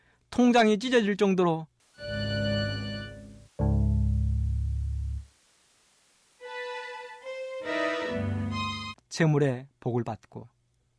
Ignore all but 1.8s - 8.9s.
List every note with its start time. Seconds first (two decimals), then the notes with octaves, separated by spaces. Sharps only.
2.01 G#1 C#2 D5 F#6
3.59 C#2 G#2
6.41 B4 A5
7.24 C5
7.65 D#4 E4 A#4 B4 D5 E5
8.10 D2 G2 B3
8.52 C6 D#6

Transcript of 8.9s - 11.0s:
재물의 복을 받고